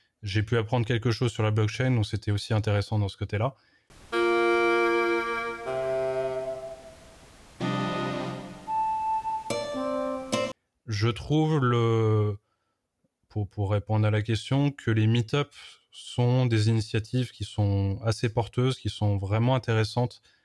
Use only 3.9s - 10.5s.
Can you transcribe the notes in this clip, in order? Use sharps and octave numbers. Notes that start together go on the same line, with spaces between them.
A#3 F4
C3 E5
C3 F3 G3 D4 D#5
A5
D5
C4
C4 D5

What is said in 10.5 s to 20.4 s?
Je trouve le pour, pour répondre à la question, que les meet-up sont des initiatives qui sont assez porteuses, qui sont vraiment intéressantes.